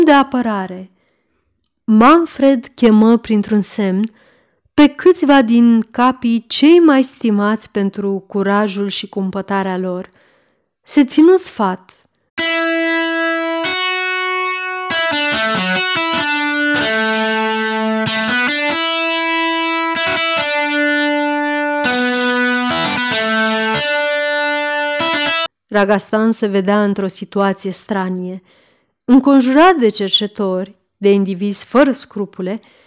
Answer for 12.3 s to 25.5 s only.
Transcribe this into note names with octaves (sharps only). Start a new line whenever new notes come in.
E4
F#4
E4
D4
A3
F#3
F#4
E4
B3
D4
B3
A3
A3
B3
D4
E4
E4
F#4
E4
D4
B3
E4
D4
B3
A3
D4
E4
D4
E4